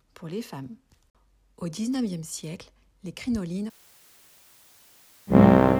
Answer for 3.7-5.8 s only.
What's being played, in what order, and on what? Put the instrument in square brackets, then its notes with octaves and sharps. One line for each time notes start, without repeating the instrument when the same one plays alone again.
[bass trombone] C2 [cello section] G#2 F#3 C4